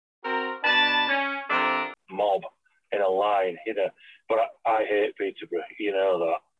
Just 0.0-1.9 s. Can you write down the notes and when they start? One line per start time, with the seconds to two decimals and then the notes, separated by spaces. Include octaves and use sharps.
0.23 C4 F#4 A#4
0.64 B2 D4 B4 A5
1.08 C#4
1.49 C3 F3 D4 A4 A#4